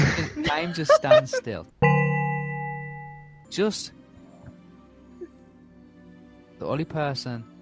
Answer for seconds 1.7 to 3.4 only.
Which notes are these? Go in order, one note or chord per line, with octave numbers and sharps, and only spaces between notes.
D3 G#5 B6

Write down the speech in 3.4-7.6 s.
Just the only person,